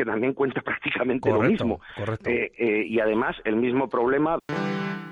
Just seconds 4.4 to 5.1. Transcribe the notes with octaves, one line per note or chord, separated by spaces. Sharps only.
D3 E3 G3